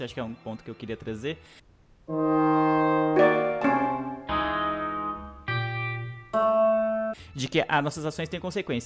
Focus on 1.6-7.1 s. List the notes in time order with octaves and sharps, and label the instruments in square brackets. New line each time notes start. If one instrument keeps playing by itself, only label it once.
[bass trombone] D#3 [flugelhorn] C5
[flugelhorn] A#3 [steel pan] F#4 D5
[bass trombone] C3 [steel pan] C#4 A5 [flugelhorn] C5
[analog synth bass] C#2 [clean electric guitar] E3 G#3 D#4
[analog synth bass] A#2 [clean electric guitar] G4
[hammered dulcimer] A3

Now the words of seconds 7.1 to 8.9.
De que as nossas ações têm consequências.